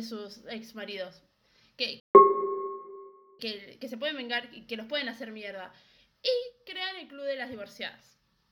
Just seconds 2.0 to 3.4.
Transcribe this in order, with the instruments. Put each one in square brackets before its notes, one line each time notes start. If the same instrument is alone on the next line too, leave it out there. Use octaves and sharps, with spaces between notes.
[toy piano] G4